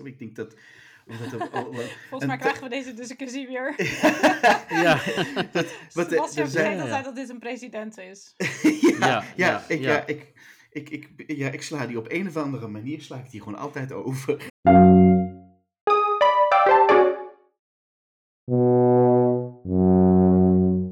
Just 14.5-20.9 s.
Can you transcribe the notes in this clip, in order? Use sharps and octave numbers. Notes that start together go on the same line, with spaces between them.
F#2 F5
G#4 D#6
D5 B5
D5 F5 G5 E6
G4 C5 A5
C#4 F#4 G#4 D5
B2
F#2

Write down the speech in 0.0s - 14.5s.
Ik denk dat al, Volgens mij krijgen we deze discussie weer. ja. Dat, wat, Sebastian zei altijd dat dit een president is. ja, ja, ja, ik, ja. ik, ik, ik, ja, ik sla die op een of andere manier sla ik die gewoon altijd over.